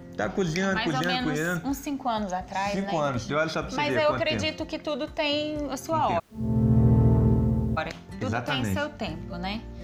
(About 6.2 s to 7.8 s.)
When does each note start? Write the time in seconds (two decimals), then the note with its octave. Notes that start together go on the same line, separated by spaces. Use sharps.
6.33 A#1 D#2 C3 A3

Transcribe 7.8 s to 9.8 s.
hora. Tudo Exatamente. tem seu tempo, né?